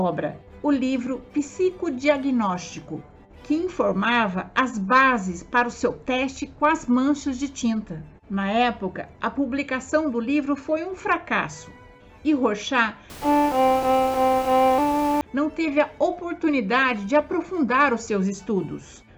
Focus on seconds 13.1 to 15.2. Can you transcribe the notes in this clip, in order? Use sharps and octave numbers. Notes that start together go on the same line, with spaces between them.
D4
C4
C4
C4
C4
D4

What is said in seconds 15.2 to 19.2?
não teve a oportunidade de aprofundar os seus estudos,